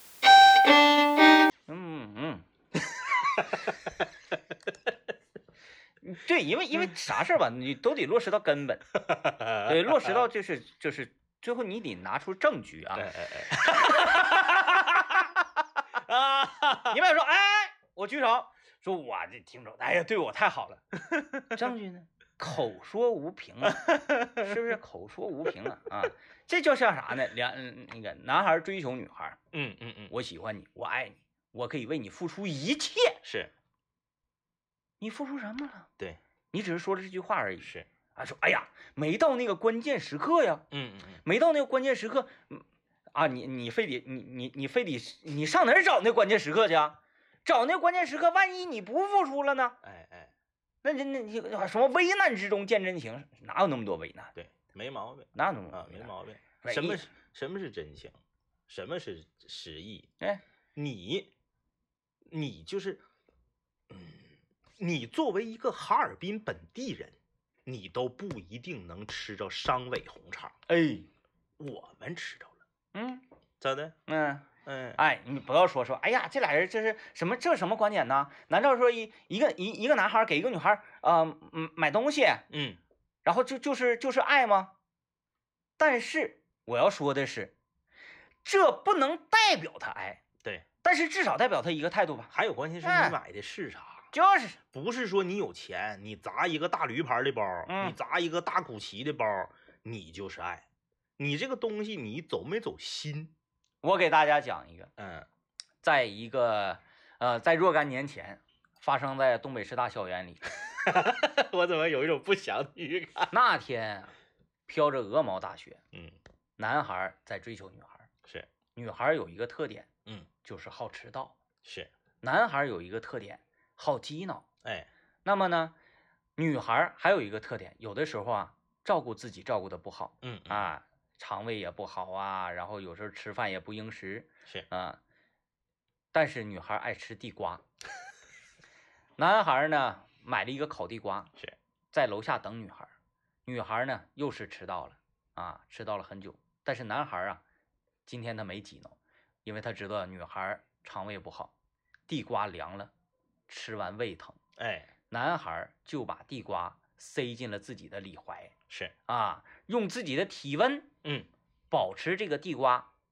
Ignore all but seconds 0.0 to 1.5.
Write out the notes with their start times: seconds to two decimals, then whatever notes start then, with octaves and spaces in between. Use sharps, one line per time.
0.23 G5
0.66 D4
1.17 D#4 G4